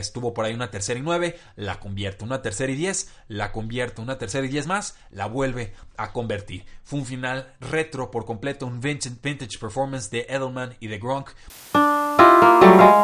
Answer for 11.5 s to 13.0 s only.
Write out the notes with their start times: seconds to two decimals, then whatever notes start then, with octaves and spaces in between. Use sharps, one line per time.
11.74 D4
12.19 E4 F4 G4 D#5
12.42 A#3
12.61 F#3 G3 A3
12.79 G#3 F5